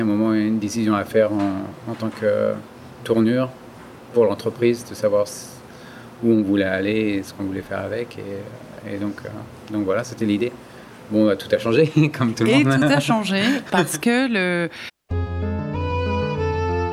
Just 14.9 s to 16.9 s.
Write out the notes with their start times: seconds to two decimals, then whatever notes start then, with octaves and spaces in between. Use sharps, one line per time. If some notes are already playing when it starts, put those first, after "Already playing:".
15.11 F2 G#4
15.26 F2
15.42 G#3 A4
15.59 D3
15.74 F2 B4
15.90 F2
16.06 G#3
16.22 D3
16.37 F2 A4
16.54 F2
16.69 F3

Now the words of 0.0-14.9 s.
moment une décision à faire en, tant que tournure pour l'entreprise, de savoir où on voulait aller et ce qu'on voulait faire avec. Et, donc, euh, donc voilà, c'était l'idée. Bon, tout a changé, comme tout le monde. Et tout a changé parce que le,